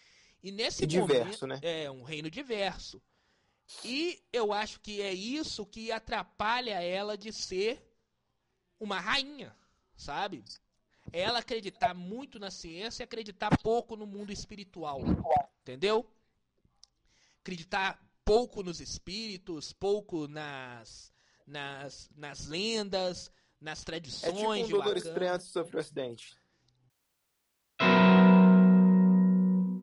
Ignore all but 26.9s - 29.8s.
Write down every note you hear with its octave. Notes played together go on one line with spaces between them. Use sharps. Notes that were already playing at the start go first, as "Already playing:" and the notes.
F#3 B3 A#4 C5 E5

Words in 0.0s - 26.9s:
E nesse E diverso, momento, né? É, um reino diverso. E eu acho que é isso que atrapalha ela de ser uma rainha, sabe? Ela acreditar muito na ciência e acreditar pouco no mundo espiritual. Entendeu? Acreditar pouco nos espíritos, pouco nas, nas, nas lendas, nas É tipo tradições um Doutor. Estranho sofrer o acidente.